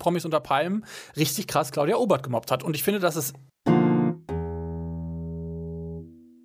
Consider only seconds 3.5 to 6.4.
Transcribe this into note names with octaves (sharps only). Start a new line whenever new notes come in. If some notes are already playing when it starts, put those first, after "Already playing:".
B2 D3 F3 A#3 D#4
E2